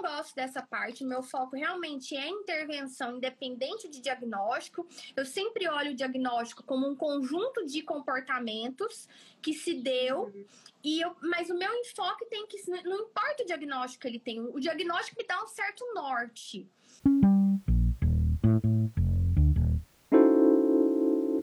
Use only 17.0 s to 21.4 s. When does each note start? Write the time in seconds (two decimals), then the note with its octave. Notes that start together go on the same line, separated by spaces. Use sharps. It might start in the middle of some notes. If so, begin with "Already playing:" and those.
17.06 C#4
17.23 G3
17.68 A#1
18.02 D#1
18.44 A2
18.64 A2
18.97 F1
19.37 D2
19.56 D#1
20.12 C#4 D#4 E4 F#4 A4 C5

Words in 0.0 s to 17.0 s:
gosto dessa parte, meu foco realmente é intervenção independente de diagnóstico. Eu sempre olho o diagnóstico como um conjunto de comportamentos que se deu. Uhum. E eu, mas o meu enfoque tem que. Não importa o diagnóstico que ele tem, o diagnóstico me dá um certo norte.